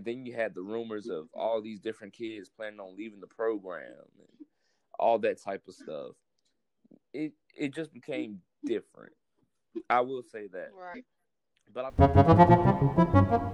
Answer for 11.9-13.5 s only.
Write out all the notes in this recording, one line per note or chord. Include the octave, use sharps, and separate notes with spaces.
F2 C#3
G2 C#3
E3
G#2
F3
A#2 F3
C3 G3
C#3
F3 E4
G2 C#4
A#3